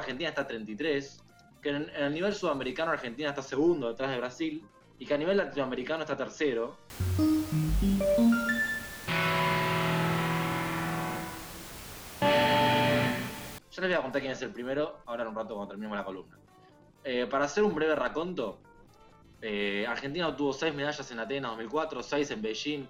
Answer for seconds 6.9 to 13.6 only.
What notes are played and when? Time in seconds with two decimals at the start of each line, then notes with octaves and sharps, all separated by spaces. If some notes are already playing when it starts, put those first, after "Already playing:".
7.00 F#2
7.19 D#4
7.52 D#3
7.68 G1
7.82 G3
8.01 D5
8.18 A#3
8.32 F6
8.49 A6
9.08 E3 F#3
12.22 B1 A3 D4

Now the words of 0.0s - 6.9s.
Argentina está 33. Que en, en el nivel sudamericano Argentina está segundo detrás de Brasil. Y que a nivel latinoamericano está tercero.